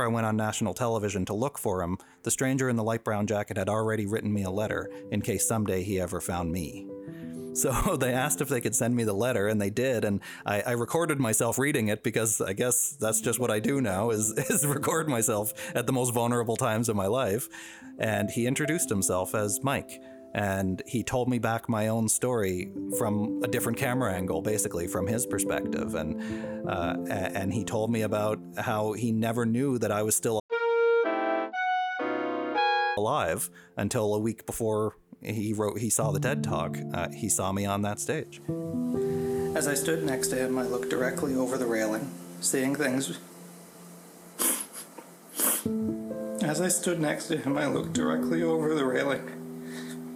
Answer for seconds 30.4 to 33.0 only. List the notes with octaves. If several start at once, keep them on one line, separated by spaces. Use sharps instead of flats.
A#4
A3 C4 D#4 E4 G4 G5
F#5
B2 B3 C#4 D#4 F4
F#4 A#4 B4 G#5